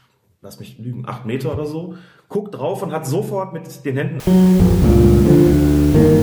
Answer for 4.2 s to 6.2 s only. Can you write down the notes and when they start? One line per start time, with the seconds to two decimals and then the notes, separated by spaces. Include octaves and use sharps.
4.27 F#3
4.59 A1 F2
4.82 C#2 G2 A#2
5.25 D3 F3
5.46 D2
5.92 G1 E2 D#3 A#3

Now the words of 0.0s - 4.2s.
lass mich lügen, acht Meter oder so, guckt drauf und hat sofort mit den Händen